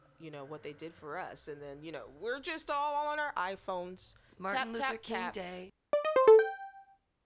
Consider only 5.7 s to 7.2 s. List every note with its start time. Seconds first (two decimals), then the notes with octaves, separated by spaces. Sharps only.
5.93 D5
6.05 D#5
6.16 C5
6.27 A4
6.39 G5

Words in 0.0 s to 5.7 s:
you know, what they did for us, and then you know we're just all on our iPhones. Martin tap, Luther tap, King tap, Day.